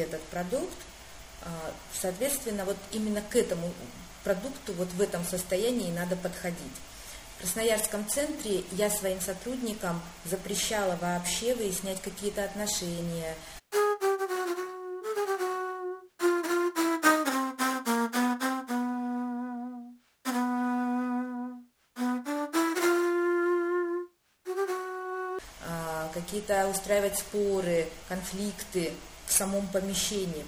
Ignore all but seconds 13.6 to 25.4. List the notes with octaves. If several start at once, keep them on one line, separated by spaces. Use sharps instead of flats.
G#4
G4
G4
F#4
F4
F#4
A4
G#4
G4
F#4
F4
E4
F4
E4
D#4
C#4
C4
C4
A#3
B3
C4
B3
C4
B3
B3
D4
E4
F#4
F4
F#4
G4
F#4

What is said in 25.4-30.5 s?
а, какие-то устраивать споры, конфликты в самом помещении,